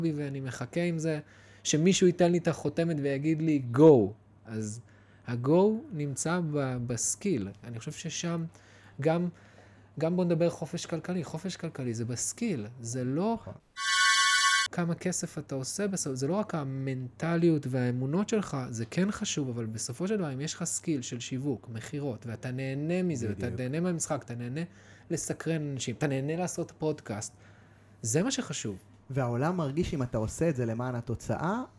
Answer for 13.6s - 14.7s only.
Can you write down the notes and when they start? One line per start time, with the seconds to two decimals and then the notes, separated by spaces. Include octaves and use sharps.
13.75 C#6 F#6 G6 A6 B6